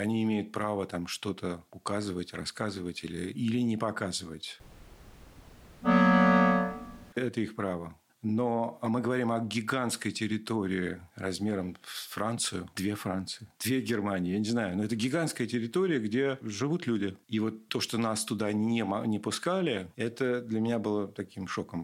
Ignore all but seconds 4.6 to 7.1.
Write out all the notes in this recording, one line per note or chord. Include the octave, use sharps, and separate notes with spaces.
D3 F#3 A#3 B3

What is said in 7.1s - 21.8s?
Это их право. Но мы говорим о гигантской территории размером с Францию, две Франции, две Германии, я не знаю. Но это гигантская территория, где живут люди. И вот то, что нас туда не, не пускали, это для меня было таким шоком,